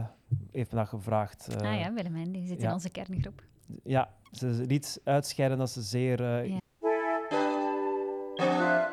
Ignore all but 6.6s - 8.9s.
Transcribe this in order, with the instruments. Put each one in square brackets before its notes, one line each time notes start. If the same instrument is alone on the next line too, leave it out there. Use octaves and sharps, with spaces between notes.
[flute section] E4 A4 G#5
[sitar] D4 G4 B4 [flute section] A5
[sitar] F3 C4 D4 [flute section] F#5
[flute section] F4 E5 F#6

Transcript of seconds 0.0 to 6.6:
heeft me dat gevraagd. Uh, ah ja, Willemijn, die zit ja. in onze kerngroep. Ja, ze liet uitscheiden dat ze zeer uh, ja.